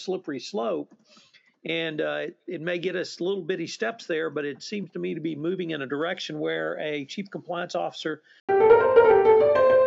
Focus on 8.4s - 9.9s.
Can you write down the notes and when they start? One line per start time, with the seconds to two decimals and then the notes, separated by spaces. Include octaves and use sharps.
8.49 G4
8.60 A4
8.70 A#4
8.80 C5
8.96 A#4
9.04 A4
9.10 G4
9.25 A4
9.40 D5
9.55 C5
9.70 C5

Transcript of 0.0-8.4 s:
slippery slope. And uh, it, may get us little bitty steps there, but it seems to me to be moving in a direction where a chief compliance officer